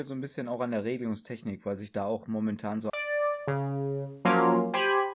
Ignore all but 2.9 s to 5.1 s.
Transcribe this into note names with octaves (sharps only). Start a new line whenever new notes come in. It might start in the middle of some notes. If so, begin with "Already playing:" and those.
D5
C#3
F3 F#3 A#3 C#4 F4
G4 C5 G#5 B5